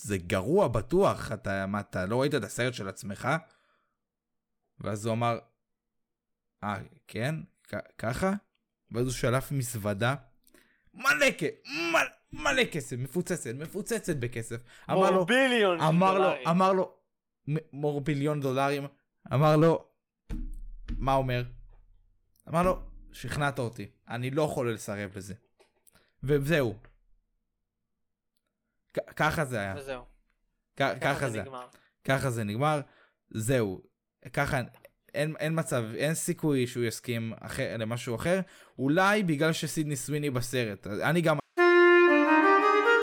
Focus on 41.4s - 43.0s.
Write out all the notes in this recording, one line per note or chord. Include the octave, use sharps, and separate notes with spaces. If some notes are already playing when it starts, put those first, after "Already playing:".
F4
D4
D#4
G4
G#4
A#4